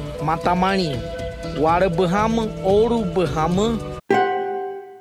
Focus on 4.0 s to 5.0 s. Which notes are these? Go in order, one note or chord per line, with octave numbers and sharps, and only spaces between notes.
G4 C5 F#5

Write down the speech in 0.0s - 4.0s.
Matamani. Wara Bahama Ouro Bahama